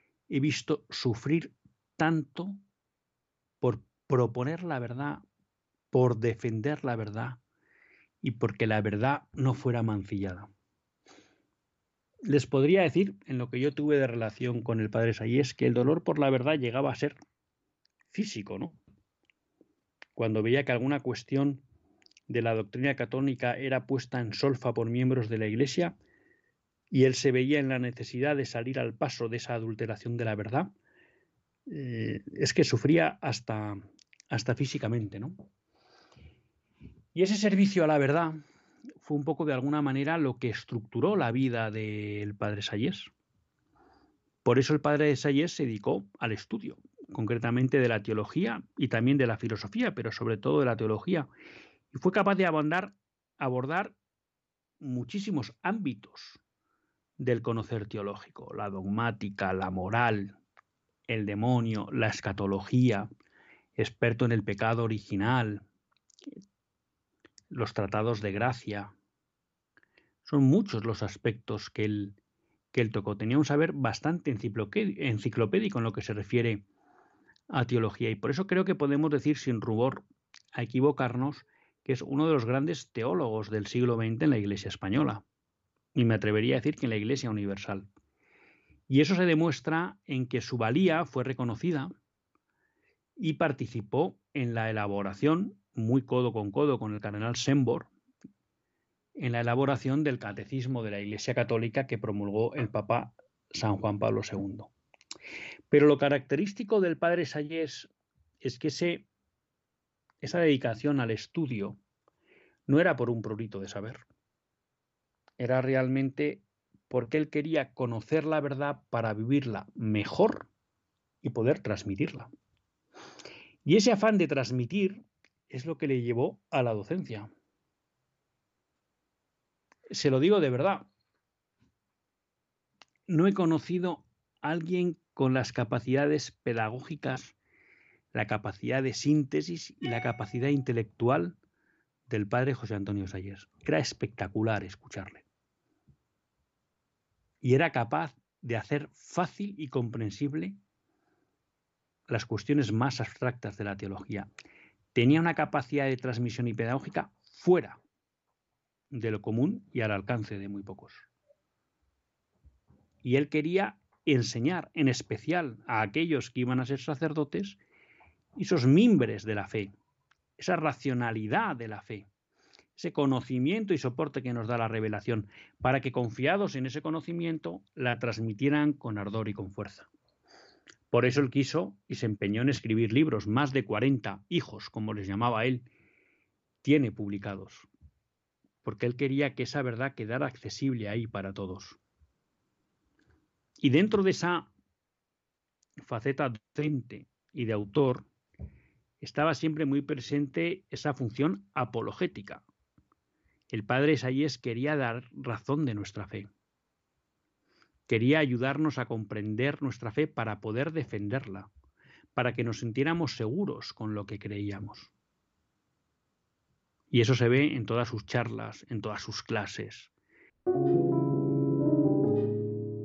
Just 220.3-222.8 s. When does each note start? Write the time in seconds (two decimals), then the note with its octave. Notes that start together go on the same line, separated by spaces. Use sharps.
220.46 F#4
220.54 C#3 F4
220.73 E3 G3
220.91 C#3 E4
221.10 E3 G3
221.28 C#3
221.48 E3 G3
221.60 D4
221.65 C#3 D#4
221.84 E3 G3 G4
222.03 A2 G#4